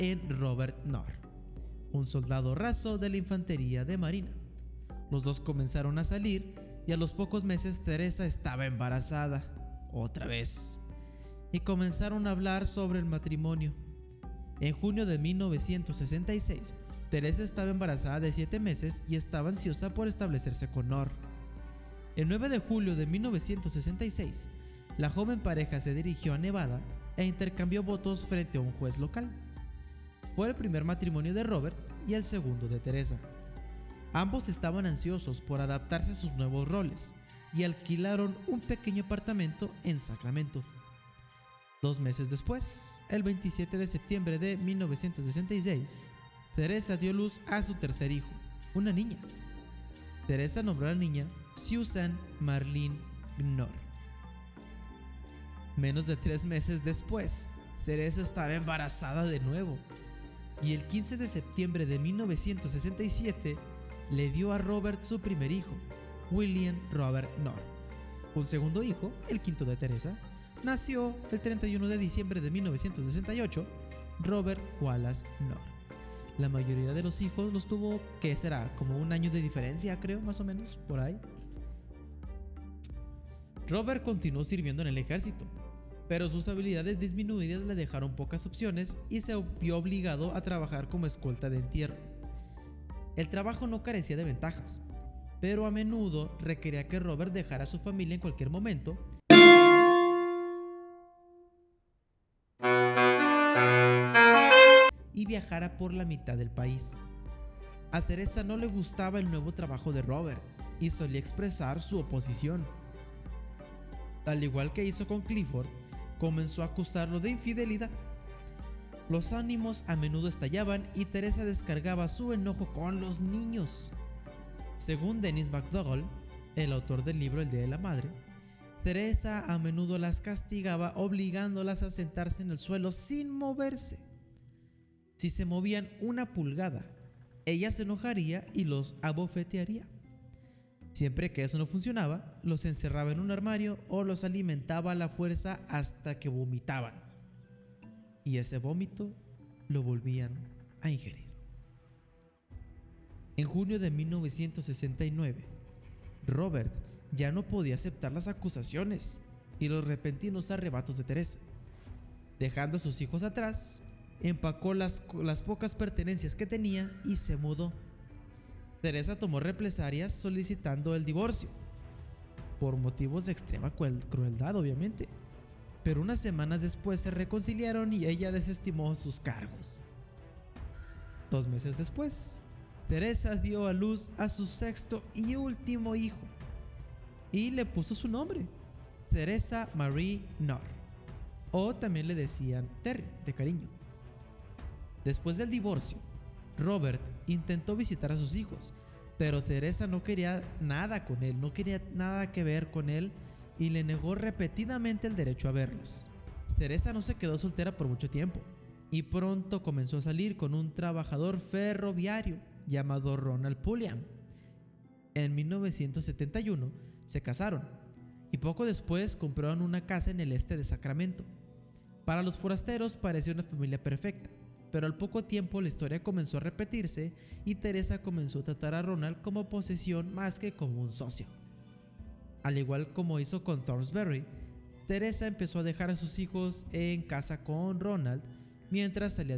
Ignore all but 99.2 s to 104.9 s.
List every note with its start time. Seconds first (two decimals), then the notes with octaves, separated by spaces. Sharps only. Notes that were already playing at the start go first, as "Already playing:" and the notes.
99.30 F4 F5 C#6
102.62 B2
102.96 B2
103.19 D4
103.55 B2
104.15 A#3
104.34 C#4
104.50 C5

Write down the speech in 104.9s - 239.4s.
y viajara por la mitad del país. A Teresa no le gustaba el nuevo trabajo de Robert y solía expresar su oposición. Al igual que hizo con Clifford, comenzó a acusarlo de infidelidad los ánimos a menudo estallaban y Teresa descargaba su enojo con los niños. Según Dennis McDougall, el autor del libro El Día de la Madre, Teresa a menudo las castigaba obligándolas a sentarse en el suelo sin moverse. Si se movían una pulgada, ella se enojaría y los abofetearía. Siempre que eso no funcionaba, los encerraba en un armario o los alimentaba a la fuerza hasta que vomitaban y ese vómito lo volvían a ingerir. En junio de 1969, Robert ya no podía aceptar las acusaciones y los repentinos arrebatos de Teresa. Dejando a sus hijos atrás, empacó las, las pocas pertenencias que tenía y se mudó. Teresa tomó represalias solicitando el divorcio, por motivos de extrema crueldad obviamente pero unas semanas después se reconciliaron y ella desestimó sus cargos. Dos meses después, Teresa dio a luz a su sexto y último hijo y le puso su nombre, Teresa Marie Knorr, o también le decían Terry de cariño. Después del divorcio, Robert intentó visitar a sus hijos, pero Teresa no quería nada con él, no quería nada que ver con él y le negó repetidamente el derecho a verlos. Teresa no se quedó soltera por mucho tiempo y pronto comenzó a salir con un trabajador ferroviario llamado Ronald Pulliam. En 1971 se casaron y poco después compraron una casa en el este de Sacramento. Para los forasteros parecía una familia perfecta, pero al poco tiempo la historia comenzó a repetirse y Teresa comenzó a tratar a Ronald como posesión más que como un socio. Al igual como hizo con Thornsberry, Teresa empezó a dejar a sus hijos en casa con Ronald mientras salía